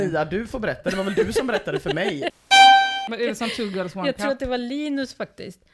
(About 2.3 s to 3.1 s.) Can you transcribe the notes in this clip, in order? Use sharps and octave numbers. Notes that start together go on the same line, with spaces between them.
G5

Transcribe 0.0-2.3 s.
Mia, du får berätta. Det var väl du som berättade för mig.